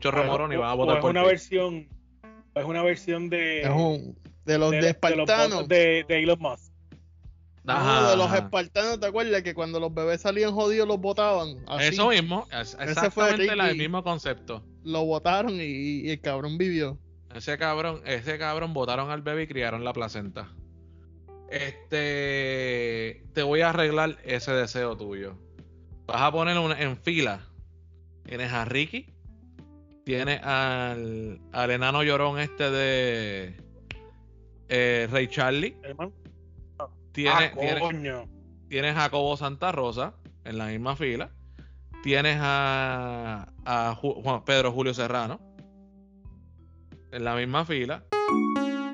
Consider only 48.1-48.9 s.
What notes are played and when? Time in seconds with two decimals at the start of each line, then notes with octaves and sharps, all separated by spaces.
48.12 G#4
48.28 A3 D4 F4 C#6
48.56 C#4